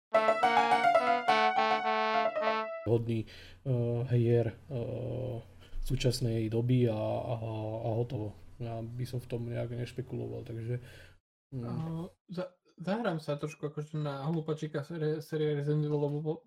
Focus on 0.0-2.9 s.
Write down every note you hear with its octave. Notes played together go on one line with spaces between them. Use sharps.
A3 E5
E5
A#3 F#5
G#5
F#5
F5
E5
B3
F5
A3 F#5
A3 G5
F#5
A3
F5
E5
D#5
A3
E5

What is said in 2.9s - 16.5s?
hodný uh, hier uh, súčasnej doby a, a, a hotovo. Ja by som v tom nejak nešpekuloval, takže... Mm. Uh, za, zahrám sa trošku akože na hlupačíka série, série Resident Evil, lebo